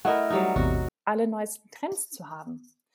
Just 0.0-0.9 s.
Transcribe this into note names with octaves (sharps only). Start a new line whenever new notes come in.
A3 E4 A#4 D#5 F#5
F#3 G3 D#4
A1 E2 C3 F#4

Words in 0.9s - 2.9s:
alle neuesten Trends zu haben.